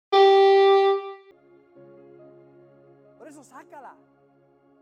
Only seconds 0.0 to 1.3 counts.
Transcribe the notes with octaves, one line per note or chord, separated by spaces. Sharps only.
G4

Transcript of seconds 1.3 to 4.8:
Por eso sácala